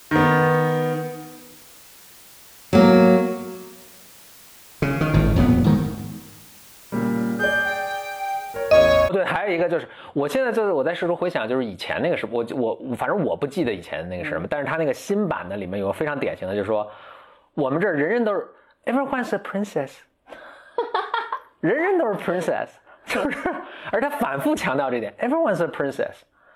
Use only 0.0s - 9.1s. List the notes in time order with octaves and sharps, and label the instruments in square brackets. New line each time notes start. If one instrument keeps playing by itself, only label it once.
[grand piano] D#3 B3
[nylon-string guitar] F#3 A#3
[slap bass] C#3
D#3
G#1 A2
D#1 F2 F#3 B3
G#2 D#3
[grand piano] A#2 C#3 G3
[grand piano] G#4 D5 [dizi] G6
[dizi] G5
[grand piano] A#4 C#5
[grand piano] A1 E2 [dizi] C#5 [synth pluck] D#5